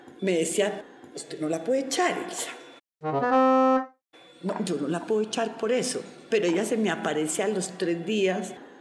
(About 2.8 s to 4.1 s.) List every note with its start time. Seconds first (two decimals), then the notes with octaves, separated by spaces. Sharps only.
3.03 D#3
3.12 C#3
3.21 B3
3.30 C4